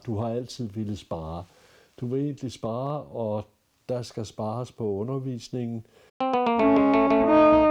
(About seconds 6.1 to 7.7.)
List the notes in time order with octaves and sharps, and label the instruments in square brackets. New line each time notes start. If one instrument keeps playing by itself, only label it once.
[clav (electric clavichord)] C4
B3
A#3
[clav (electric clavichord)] A3 [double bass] C#4
[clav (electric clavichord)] G#3
A3
A3
[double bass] D#4